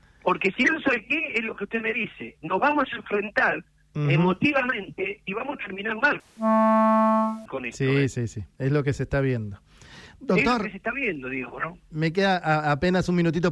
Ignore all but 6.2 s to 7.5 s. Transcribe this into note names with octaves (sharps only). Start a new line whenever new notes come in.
A3